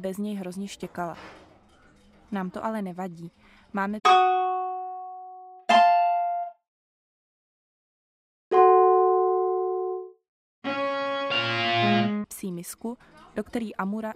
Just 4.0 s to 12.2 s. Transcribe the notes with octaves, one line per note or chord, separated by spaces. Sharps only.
F#4 C#6 D#6
F5 A5 C6
F#4 A4 F#5 C6
C#4
A#2 F5
G#3